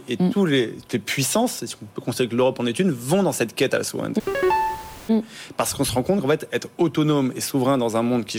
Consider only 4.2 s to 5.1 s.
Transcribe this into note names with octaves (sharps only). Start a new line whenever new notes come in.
G4
C#5
F#4
A5